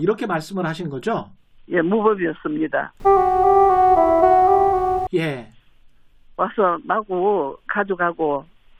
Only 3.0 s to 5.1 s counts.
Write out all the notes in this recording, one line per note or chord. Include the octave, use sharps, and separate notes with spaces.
G4
F#4
G4
F#4
E4
F#4
G4
F#4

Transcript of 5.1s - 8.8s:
예. 와서 마구 가져가고